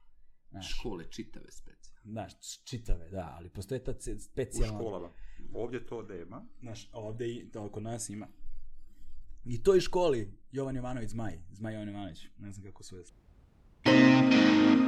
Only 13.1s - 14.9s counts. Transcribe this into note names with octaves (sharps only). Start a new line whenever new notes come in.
C3 A#3 C4 D#4 C5 D#6
G#2 D#3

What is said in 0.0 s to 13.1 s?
Znaš, Škole čitave specijalne. znaš, čitave, da, ali postoje ta ce- U specijalna... školama. Ovdje to nema. Znaš, ovde i to oko nas ima. I toj školi, Jovan Jovanović Zmaj, Zmaj Jovan Jovanović, ne znam kako se zove.